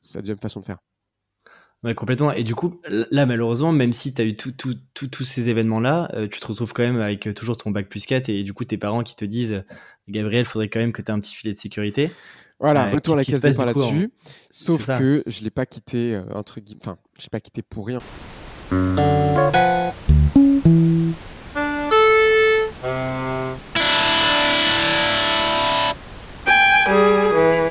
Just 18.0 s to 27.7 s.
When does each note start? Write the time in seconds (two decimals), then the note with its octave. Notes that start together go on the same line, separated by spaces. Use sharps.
18.72 F#2
18.97 D3
19.36 F4 C#5
19.54 F3 B4 F#5 G#5
20.09 D2
20.36 C#4
20.65 E3
21.56 D4
21.91 A4
22.84 C3
23.76 D4 E4
26.46 G5 G#5
26.89 G3 G#4
27.34 E3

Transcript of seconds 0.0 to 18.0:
la deuxième façon de faire. Ouais, complètement. Et du coup, là, malheureusement, même si tu as eu tous ces événements-là, euh, tu te retrouves quand même avec euh, toujours ton bac plus 4 et du coup, tes parents qui te disent Gabriel, faudrait quand même que tu aies un petit filet de sécurité. Voilà, retour à la case départ là-dessus. Sauf que je l'ai pas quitté, entre guillemets, enfin, je l'ai pas quitté pour rien,